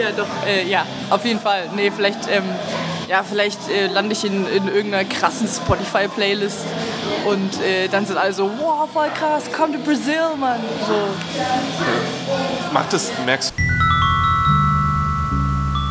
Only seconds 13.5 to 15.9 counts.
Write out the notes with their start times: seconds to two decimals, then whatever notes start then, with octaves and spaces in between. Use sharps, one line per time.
13.58 F#1 E2 B2 B6
13.69 F#6
13.80 E6
13.90 D6
14.02 C#6
14.24 E6
14.45 E1 D2 D3 G3 E6
15.31 C#2 C#3 G3 C#4
15.75 D6